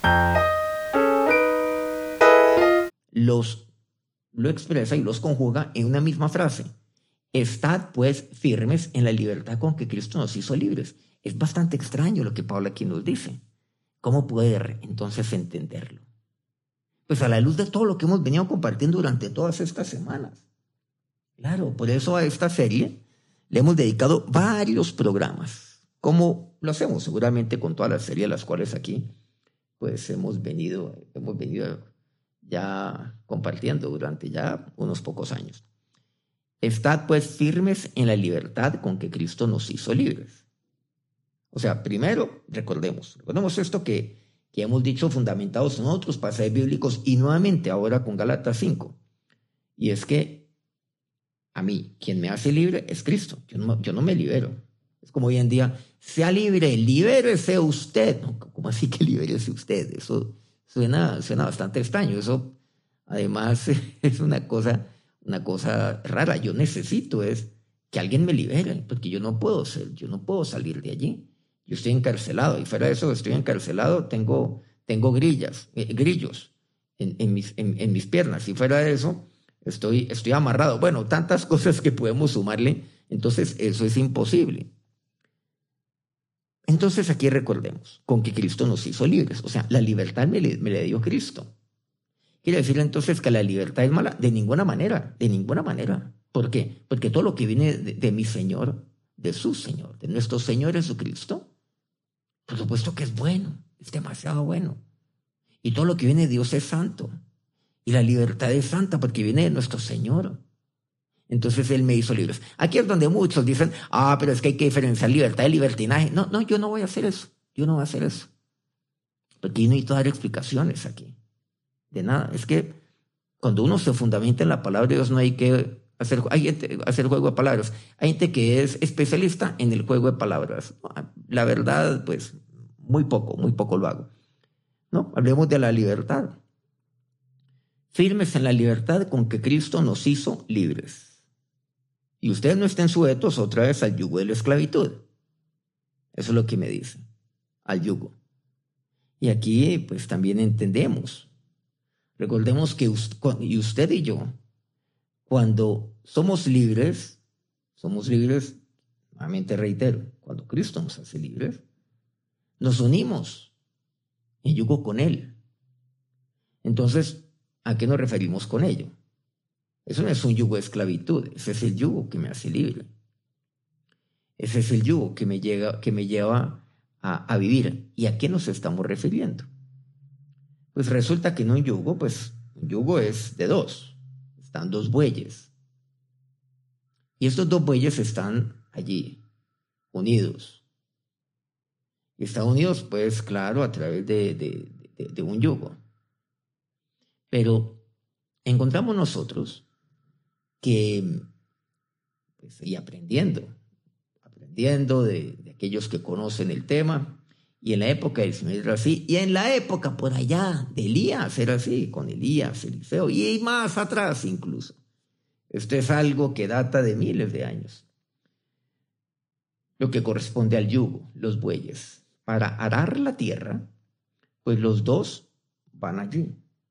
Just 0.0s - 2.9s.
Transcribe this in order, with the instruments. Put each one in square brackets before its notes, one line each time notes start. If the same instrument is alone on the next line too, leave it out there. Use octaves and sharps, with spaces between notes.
[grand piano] F2 A#5 G6
D#5 D#6
C#4 G#4 A4
D#4 B4 D7
E4 G#4 A4 B4 D#5
F4 D#5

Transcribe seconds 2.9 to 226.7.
los lo expresa y los conjuga en una misma frase. Estad pues firmes en la libertad con que Cristo nos hizo libres. Es bastante extraño lo que Pablo aquí nos dice. ¿Cómo poder entonces entenderlo? Pues a la luz de todo lo que hemos venido compartiendo durante todas estas semanas. Claro, por eso a esta serie le hemos dedicado varios programas. ¿Cómo lo hacemos? Seguramente con toda la serie, las cuales aquí pues hemos venido, hemos venido ya compartiendo durante ya unos pocos años. Estad pues firmes en la libertad con que Cristo nos hizo libres. O sea, primero, recordemos, recordemos esto que, que hemos dicho fundamentados en otros pasajes bíblicos y nuevamente ahora con Galatas 5. Y es que a mí, quien me hace libre es Cristo. Yo no, me libero. Es como hoy en día, sea libre, libérese usted. ¿Cómo así que libérese usted? Eso suena, suena bastante extraño. Eso, además, es una cosa una cosa rara. Yo necesito es que alguien me libere, porque yo no puedo ser, yo no puedo salir de allí. Yo estoy encarcelado y fuera de eso estoy encarcelado, tengo, tengo grillas, eh, grillos en, mis, en, mis piernas y fuera de eso estoy, estoy amarrado. Bueno, tantas cosas que podemos sumarle, entonces eso es imposible. Entonces aquí recordemos, con que Cristo nos hizo libres, o sea, la libertad me me le dio Cristo. Quiere decir entonces que la libertad es mala. De ninguna manera, de ninguna manera. ¿Por qué? Porque todo lo que viene de, mi Señor, de su Señor, de nuestro Señor Jesucristo, por supuesto que es bueno, es demasiado bueno. Y todo lo que viene de Dios es santo. Y la libertad es santa porque viene de nuestro Señor. Entonces Él me hizo libres. Aquí es donde muchos dicen, ah, pero es que hay que diferenciar libertad y libertinaje. No, no, yo no voy a hacer eso. Yo no voy a hacer eso. Porque yo necesito dar explicaciones aquí de nada. Es que cuando uno se fundamenta en la palabra de Dios no hay que hacer, hay hacer juego de palabras. Hay gente que es especialista en el juego de palabras. La verdad, pues, muy poco, muy poco lo hago. ¿No? Hablemos de la libertad. Firmes en la libertad con que Cristo nos hizo libres. Y ustedes no estén sujetos otra vez al yugo de la esclavitud. Eso es lo que me dice. Al yugo. Y aquí, pues, también entendemos Recordemos que usted y yo, cuando somos libres, somos libres, nuevamente reitero, cuando Cristo nos hace libres, nos unimos en yugo con Él. Entonces, ¿a qué nos referimos con ello? Eso no es un yugo de esclavitud, ese es el yugo que me hace libre. Ese es el yugo que me, llega, que me lleva a, a vivir. ¿Y a qué nos estamos refiriendo? Pues resulta que en un yugo, pues un yugo es de dos. Están dos bueyes. Y estos dos bueyes están allí, unidos. Están unidos, pues claro, a través de, de un yugo. Pero encontramos nosotros que, pues, y aprendiendo, aprendiendo de, de aquellos que conocen el tema, y en la época del Señor era así. Y en la época por allá de Elías era así, con Elías, Eliseo, y más atrás incluso. Esto es algo que data de miles de años. Lo que corresponde al yugo, los bueyes. Para arar la tierra, pues los dos van allí,